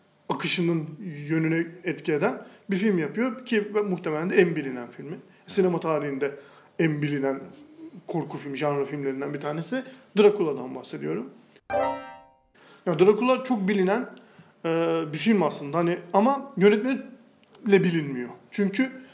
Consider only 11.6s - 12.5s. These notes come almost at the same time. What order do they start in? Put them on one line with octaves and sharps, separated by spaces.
G5 D5 C5 E5 A#5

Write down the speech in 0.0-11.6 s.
akışının yönüne etki eden bir film yapıyor ki muhtemelen de en bilinen filmi. Sinema tarihinde en bilinen korku filmi, janr filmlerinden bir tanesi. Dracula'dan bahsediyorum.